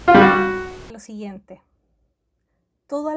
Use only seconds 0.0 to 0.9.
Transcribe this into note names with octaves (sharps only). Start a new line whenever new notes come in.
F4
G3
F#4